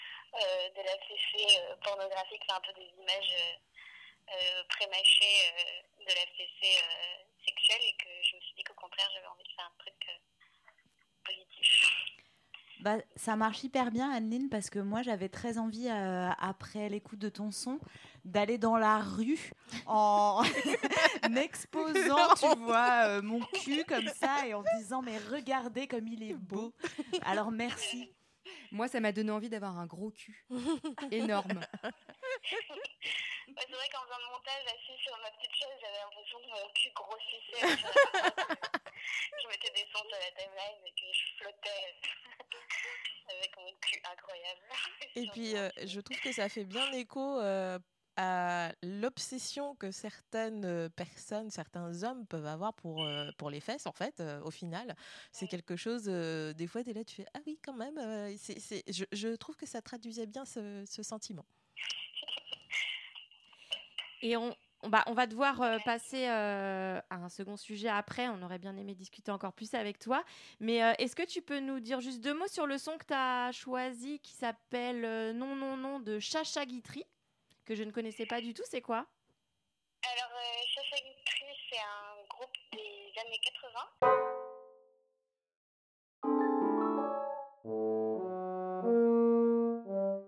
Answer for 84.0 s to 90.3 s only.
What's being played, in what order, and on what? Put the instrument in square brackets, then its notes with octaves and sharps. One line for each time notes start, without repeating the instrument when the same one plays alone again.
[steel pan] A4 C5 F#5 A#5 B5 D#6
[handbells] C4 D4 A4 G#5 C6 D#6
G#4 G#5 A6
A3 D4 E4 F4 G4 A4
C#6 E6
C#5 D5 G#5
A5
[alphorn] A2
F#3
A#3
G3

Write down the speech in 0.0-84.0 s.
euh, de la euh, pornographique, enfin, un peu des images euh, euh, prémâchées euh, de la euh, sexuelle, et que je me suis dit qu'au contraire, j'avais envie de faire un truc euh, positif. Bah, ça marche hyper bien, Anneline, parce que moi, j'avais très envie, euh, après l'écoute de ton son, d'aller dans la rue en exposant, tu vois, euh, mon cul comme ça et en disant, mais regardez comme il est beau. Alors, merci. Moi, ça m'a donné envie d'avoir un gros cul. Énorme. Ouais, c'est vrai qu'en faisant le montage, assis sur ma petite chaise, j'avais l'impression que mon cul grossissait. je mettais des sons sur la timeline et que je flottais avec mon cul incroyable. Et puis, euh, je trouve que ça fait bien écho euh, à l'obsession que certaines euh, personnes, certains hommes peuvent avoir pour, euh, pour les fesses, en fait, euh, au final. C'est quelque chose, euh, des fois, tu es là, tu fais Ah oui, quand même. je, je trouve que ça traduisait bien ce, ce sentiment. Et on, va, on va devoir euh, passer euh, à un second sujet après. On aurait bien aimé discuter encore plus avec toi. Mais euh, est-ce que tu peux nous dire juste deux mots sur le son que tu as choisi qui s'appelle Non, non, non de Chacha Guitry, que je ne connaissais pas du tout. C'est quoi? Alors, euh, Chacha Guitry, c'est un groupe des années 80.